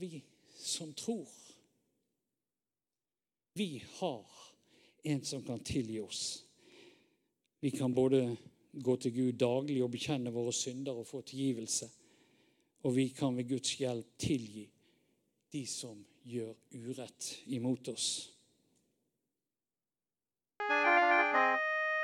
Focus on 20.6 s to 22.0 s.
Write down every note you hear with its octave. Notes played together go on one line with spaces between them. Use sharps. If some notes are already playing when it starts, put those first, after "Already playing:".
Already playing: G#4
D4 G#5
F4 G5
F5
D4
G5
G#4
C4 D#5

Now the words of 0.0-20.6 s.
vi som tror. Vi har en som kan tilgi oss. Vi kan både gå til Gud daglig og bekjenne våre synder og få tilgivelse. Og vi kan ved Guds hjelp tilgi de som gjør urett imot oss.